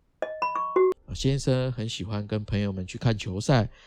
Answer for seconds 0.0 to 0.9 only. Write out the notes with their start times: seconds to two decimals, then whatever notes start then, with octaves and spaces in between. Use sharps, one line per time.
0.22 D#5
0.42 B5
0.55 C#6
0.76 F#4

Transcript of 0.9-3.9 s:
先生很喜欢跟朋友们去看球赛，